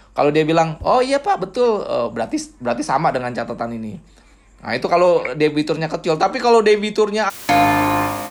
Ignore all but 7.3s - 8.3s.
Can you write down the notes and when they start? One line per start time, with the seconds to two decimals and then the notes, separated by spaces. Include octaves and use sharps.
7.49 G#1 D4 F4 C#7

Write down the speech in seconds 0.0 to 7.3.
kalau dia bilang, "Oh iya, Pak, betul." Uh, berarti berarti sama dengan catatan ini. Nah, itu kalau debiturnya kecil. Tapi kalau debiturnya